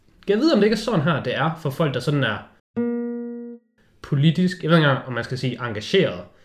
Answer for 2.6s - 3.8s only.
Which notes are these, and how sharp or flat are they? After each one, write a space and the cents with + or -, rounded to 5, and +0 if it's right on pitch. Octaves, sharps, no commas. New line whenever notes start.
A#3 +35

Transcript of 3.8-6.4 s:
politisk, jeg ved ikke engang, om man skal sige engageret,